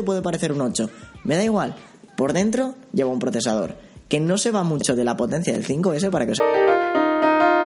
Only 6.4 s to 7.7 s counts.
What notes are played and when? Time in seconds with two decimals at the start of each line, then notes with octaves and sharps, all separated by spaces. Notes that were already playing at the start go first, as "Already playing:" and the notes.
Already playing: D#4 A4 A#4 D5 D#5
6.54 G4
6.67 F4
6.95 D#4
7.22 D#4
7.40 F4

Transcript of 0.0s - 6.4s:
o puede parecer un 8. Me da igual. Por dentro lleva un procesador que no se va mucho de la potencia del 5S, para que os